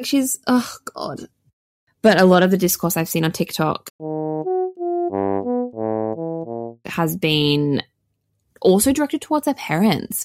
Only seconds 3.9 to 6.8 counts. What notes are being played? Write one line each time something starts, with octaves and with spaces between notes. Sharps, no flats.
D#3
F#4
F4
G2
B3
A2
E3
A#2